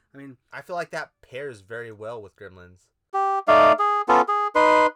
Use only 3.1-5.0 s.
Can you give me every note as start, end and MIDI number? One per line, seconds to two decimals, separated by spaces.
3.14 3.39 67
3.48 3.73 57
3.48 3.73 63
3.48 3.73 74
3.48 3.73 77
3.79 4.02 68
4.08 4.21 59
4.08 4.21 61
4.08 4.21 65
4.08 4.21 69
4.28 4.48 68
4.55 4.87 63
4.55 4.87 71
4.55 4.87 84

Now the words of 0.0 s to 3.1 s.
I mean, I feel like that pairs very well with Gremlins,